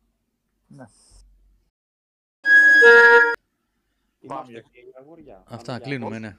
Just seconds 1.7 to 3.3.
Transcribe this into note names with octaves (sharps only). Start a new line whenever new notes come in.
G#6
A#4